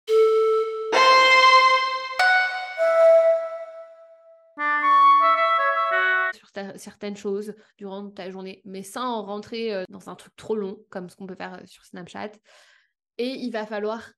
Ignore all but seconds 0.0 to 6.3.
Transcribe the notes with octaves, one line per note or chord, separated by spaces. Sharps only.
A4
C5 C6
F#5
E5
D4
C#6
E5
E5
C#5
E5
F#4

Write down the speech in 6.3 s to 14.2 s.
sur certaines choses durant ta journée, mais sans rentrer euh, dans un truc trop long, comme ce qu'on peut faire euh, sur Snapchat. Et il va falloir